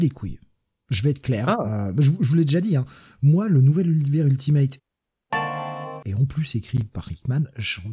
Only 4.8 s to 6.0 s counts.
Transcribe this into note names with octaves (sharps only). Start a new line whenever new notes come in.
D3 D#3 A#3 C4 C5 A5 C#6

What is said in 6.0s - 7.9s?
et en plus écrit par Hickman, j'en